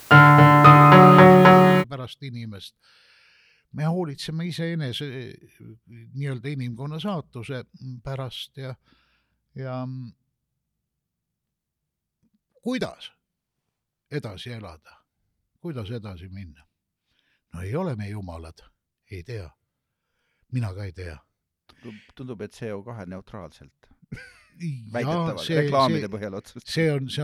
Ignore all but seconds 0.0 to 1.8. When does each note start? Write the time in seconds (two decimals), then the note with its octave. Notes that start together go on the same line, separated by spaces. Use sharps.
0.11 D3 F6
0.38 D3
0.64 D3 D#6
0.92 F#3
1.18 F#3
1.45 F#3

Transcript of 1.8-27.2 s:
pärast inimest. me hoolitseme iseenese nii-öelda inimkonna saatuse pärast ja, ja kuidas edasi elada kuidas edasi minna? no ei ole me jumalad, ei tea. mina ka ei tea. tundub, et CO2 neutraalselt väidetavalt, reklaamide see- põhjal otsust-. see on, see